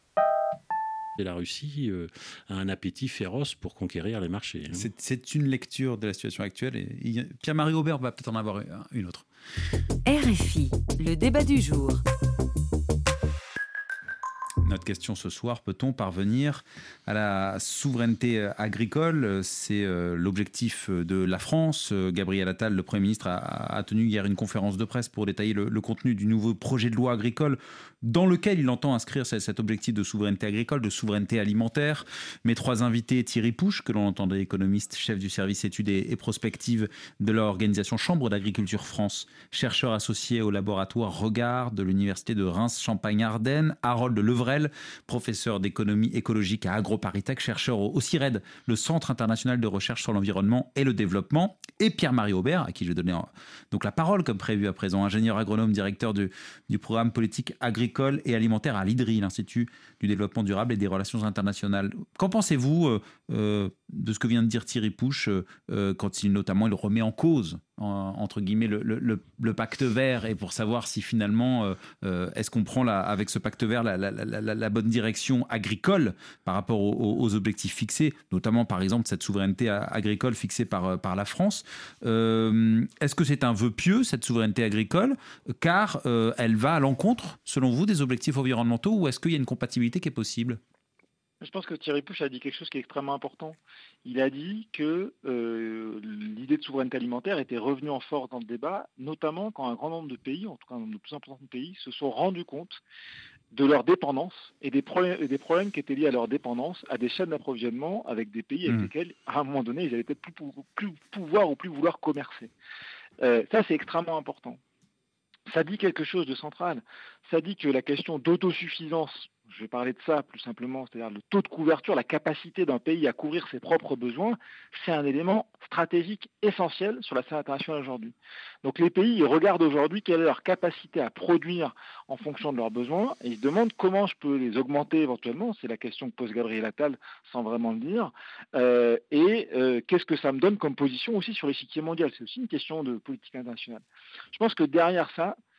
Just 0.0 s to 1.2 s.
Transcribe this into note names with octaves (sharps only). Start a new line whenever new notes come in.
D#5 E5 G5
A5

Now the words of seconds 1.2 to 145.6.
et la Russie a un appétit féroce pour conquérir les marchés. Hein. C'est une lecture de la situation actuelle et Pierre-Marie Aubert va peut-être en avoir une autre. RFI, le débat du jour. Notre question ce soir, peut-on parvenir à la souveraineté agricole? C'est euh, l'objectif de la France. Gabriel Attal, le Premier ministre, a, tenu hier une conférence de presse pour détailler le, contenu du nouveau projet de loi agricole dans lequel il entend inscrire cet objectif de souveraineté agricole, de souveraineté alimentaire. Mes trois invités, Thierry Pouche, que l'on entendait économiste, chef du service études et, prospectives de l'organisation Chambre d'agriculture France, chercheur associé au laboratoire Regard de l'université de Reims-Champagne-Ardenne, Harold Levrel, professeur d'économie écologique à AgroParisTech, chercheur au CIRED, le Centre international de recherche sur l'environnement et le développement, et Pierre-Marie Aubert, à qui je vais donner donc la parole comme prévu à présent, ingénieur agronome, directeur du, programme politique agricole et alimentaire à l'IDRI, l'Institut du développement durable et des relations internationales. Qu'en pensez-vous euh, euh, de ce que vient de dire Thierry Pouche euh, quand il notamment il remet en cause entre guillemets le, pacte vert et pour savoir si finalement est-ce qu'on prend avec ce pacte vert la, bonne direction agricole par rapport aux, objectifs fixés, notamment par exemple cette souveraineté agricole fixée par, par la France. est-ce que c'est un vœu pieux cette souveraineté agricole car elle va à l'encontre selon vous des objectifs environnementaux ou est-ce qu'il y a une compatibilité qui est possible? Je pense que Thierry Pouche a dit quelque chose qui est extrêmement important. Il a dit que euh, l'idée de souveraineté alimentaire était revenue en force dans le débat, notamment quand un grand nombre de pays, en tout cas un nombre de plus important de pays, se sont rendus compte de leur dépendance et des problèmes, des problèmes qui étaient liés à leur dépendance à des chaînes d'approvisionnement avec des pays avec mmh. lesquels, à un moment donné, ils n'allaient peut-être plus, pouvoir ou plus vouloir commercer. Euh, ça, c'est extrêmement important. Ça dit quelque chose de central. Ça dit que la question d'autosuffisance je vais parler de ça plus simplement, c'est-à-dire le taux de couverture, la capacité d'un pays à couvrir ses propres besoins, c'est un élément stratégique essentiel sur la scène internationale aujourd'hui. Donc les pays regardent aujourd'hui quelle est leur capacité à produire en fonction de leurs besoins et ils se demandent comment je peux les augmenter éventuellement, c'est la question que pose Gabriel Attal sans vraiment le dire, euh, et euh, qu'est-ce que ça me donne comme position aussi sur l'échiquier mondial, c'est aussi une question de politique internationale. Je pense que derrière ça,